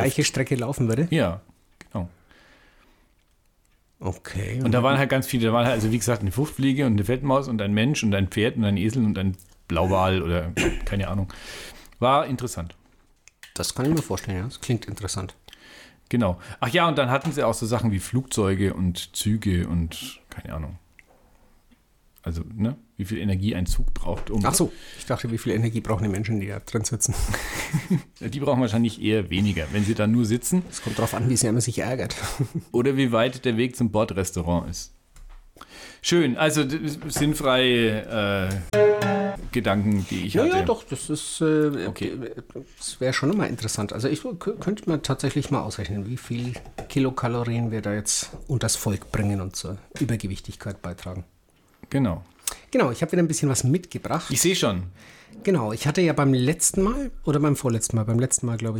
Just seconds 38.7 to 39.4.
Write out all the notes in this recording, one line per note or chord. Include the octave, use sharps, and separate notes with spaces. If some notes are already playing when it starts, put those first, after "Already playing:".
G#3
G3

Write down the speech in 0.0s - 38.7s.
gleiche Strecke laufen würde. Ja, genau. Okay. Und da waren halt ganz viele, da waren halt, also wie gesagt, eine Fruchtfliege und eine Feldmaus und ein Mensch und ein Pferd und ein Esel und ein Blauwal oder keine Ahnung. War interessant. Das kann ich mir vorstellen, ja. Das klingt interessant. Genau. Ach ja, und dann hatten sie auch so Sachen wie Flugzeuge und Züge und keine Ahnung. Also, ne, wie viel Energie ein Zug braucht, um. Ach so, ich dachte, wie viel Energie brauchen die Menschen, die da drin sitzen? Die brauchen wahrscheinlich eher weniger, wenn sie da nur sitzen. Es kommt drauf an, wie sehr man sich ärgert. Oder wie weit der Weg zum Bordrestaurant ist. Schön, also sinnfreie äh,